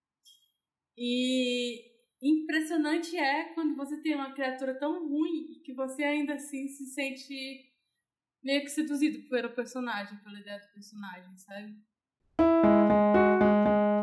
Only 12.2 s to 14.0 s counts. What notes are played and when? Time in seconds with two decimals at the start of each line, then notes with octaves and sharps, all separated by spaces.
12.39 E4
12.63 G#3
12.90 G#3
13.14 F#4
13.41 G#3
13.66 G#3